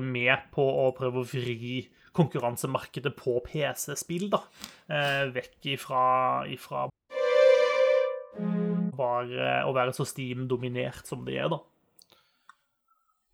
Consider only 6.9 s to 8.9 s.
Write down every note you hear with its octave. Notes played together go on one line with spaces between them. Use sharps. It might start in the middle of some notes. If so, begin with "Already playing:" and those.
B4 C5 D5
F3 G#3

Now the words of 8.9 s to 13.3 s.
bare å være så Steam-dominert som det er, da.